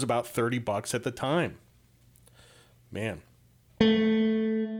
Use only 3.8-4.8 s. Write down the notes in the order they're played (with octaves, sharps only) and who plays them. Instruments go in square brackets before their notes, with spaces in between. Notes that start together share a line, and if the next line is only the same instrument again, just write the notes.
[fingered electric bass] A3